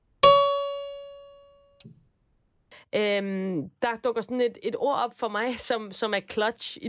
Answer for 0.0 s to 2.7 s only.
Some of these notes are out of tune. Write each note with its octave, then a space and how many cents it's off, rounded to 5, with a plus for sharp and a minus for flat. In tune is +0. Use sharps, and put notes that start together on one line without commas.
C#5 +25